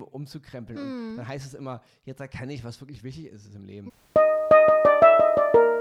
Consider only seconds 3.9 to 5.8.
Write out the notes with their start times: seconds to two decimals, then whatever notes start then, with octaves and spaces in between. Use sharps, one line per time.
4.16 D#5
4.51 D#5
4.68 D#5
4.85 D5
5.02 E5
5.19 D#5
5.37 D5
5.54 A#4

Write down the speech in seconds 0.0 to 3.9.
umzukrempeln. Mhm. Und dann heißt es immer, jetzt erkenne ich, was wirklich wichtig ist im Leben.